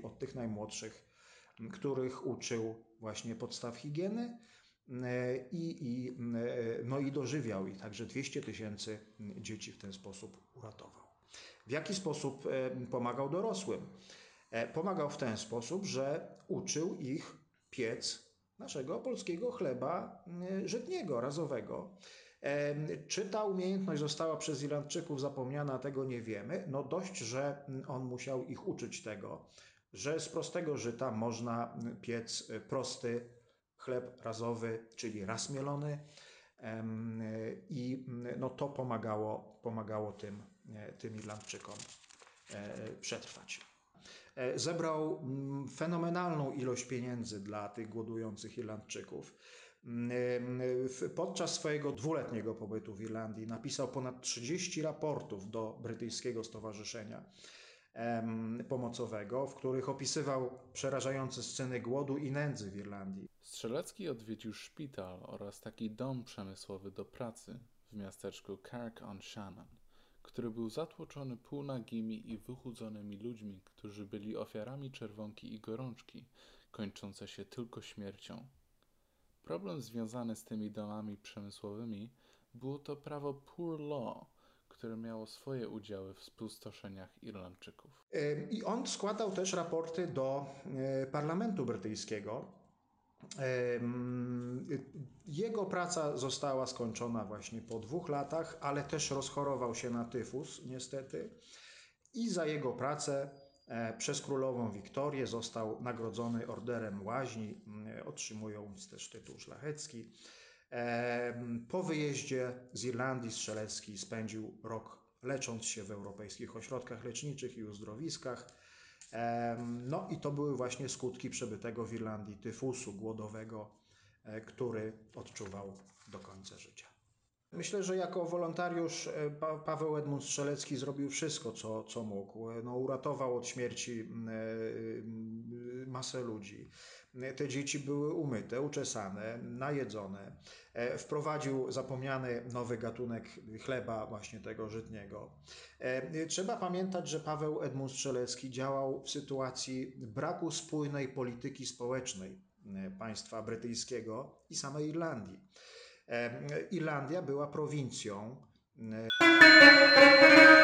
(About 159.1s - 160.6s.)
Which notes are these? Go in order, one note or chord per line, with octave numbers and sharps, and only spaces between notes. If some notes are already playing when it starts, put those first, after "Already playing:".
Already playing: F#6
E4
D#4 A6
C#4
C4
C#4
D#4
D4
D#4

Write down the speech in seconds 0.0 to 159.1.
od tych najmłodszych, których uczył właśnie podstaw higieny e, i, i, no i dożywiał ich. Także 200 tysięcy dzieci w ten sposób uratował. W jaki sposób pomagał dorosłym? Pomagał w ten sposób, że uczył ich piec naszego polskiego chleba żytniego, razowego. Czy ta umiejętność została przez Irlandczyków zapomniana, tego nie wiemy. No dość, że on musiał ich uczyć tego, że z prostego żyta można piec prosty chleb razowy, czyli raz mielony i mm, no to pomagało, pomagało tym, e, tym Irlandczykom e, przetrwać. E, zebrał mm, fenomenalną ilość pieniędzy dla tych głodujących Irlandczyków. Mm, podczas swojego dwuletniego pobytu w Irlandii napisał ponad 30 raportów do brytyjskiego stowarzyszenia pomocowego, w których opisywał przerażające sceny głodu i nędzy w Irlandii. Strzelecki odwiedził szpital oraz taki dom przemysłowy do pracy w miasteczku Carrick on Shannon który był zatłoczony półnagimi i wychudzonymi ludźmi, którzy byli ofiarami czerwonki i gorączki, kończące się tylko śmiercią. Problem związany z tymi domami przemysłowymi było to prawo Poor Law, które miało swoje udziały w spustoszeniach Irlandczyków. I on składał też raporty do e, parlamentu brytyjskiego, jego praca została skończona właśnie po dwóch latach, ale też rozchorował się na tyfus, niestety. I za jego pracę e, przez królową Wiktorię został nagrodzony orderem łaźni, otrzymując też tytuł szlachecki. Po wyjeździe z Irlandii Strzelecki spędził rok lecząc się w europejskich ośrodkach leczniczych i uzdrowiskach. No i to były właśnie skutki przebytego w Irlandii tyfusu głodowego, e, który odczuwał do końca życia. Myślę, że jako wolontariusz e, Paweł Edmund Strzelecki zrobił wszystko, co, co mógł. No, uratował od śmierci e, masę ludzi. Te dzieci były umyte, uczesane, najedzone. E, wprowadził zapomniany nowy gatunek chleba, właśnie tego żytniego. Trzeba pamiętać, że Paweł Edmund Strzelecki działał w sytuacji braku spójnej polityki społecznej państwa brytyjskiego i samej Irlandii. Irlandia była prowincją